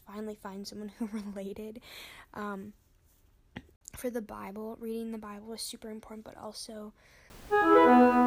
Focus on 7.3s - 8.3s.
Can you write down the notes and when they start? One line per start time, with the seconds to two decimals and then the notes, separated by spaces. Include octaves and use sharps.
7.52 G#4
7.63 E4
7.75 B4
7.87 B3